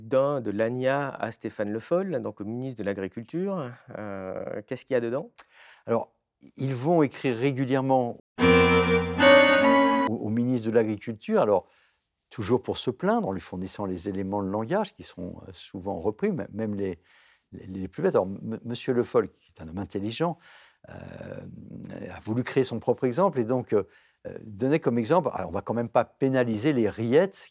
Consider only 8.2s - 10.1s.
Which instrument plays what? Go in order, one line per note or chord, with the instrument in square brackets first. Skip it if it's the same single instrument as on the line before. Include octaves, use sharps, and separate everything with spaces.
[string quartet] F2 B3 C4 A#4 D6
C4 D4 D#4 C#5 F#6
A#3 C#4 B5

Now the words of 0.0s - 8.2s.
d'un de l'ANIA à Stéphane Le Foll, donc au ministre de l'Agriculture. Euh, qu'est-ce qu'il y a dedans? Alors, ils vont écrire régulièrement